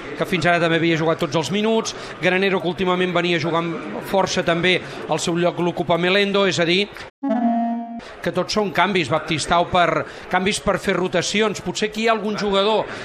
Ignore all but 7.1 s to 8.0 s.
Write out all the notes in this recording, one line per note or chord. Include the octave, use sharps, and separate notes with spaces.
C#4
A3
B3
A#3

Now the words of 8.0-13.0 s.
que tots són canvis, Baptistau, per canvis per fer rotacions. Potser aquí hi ha algun jugador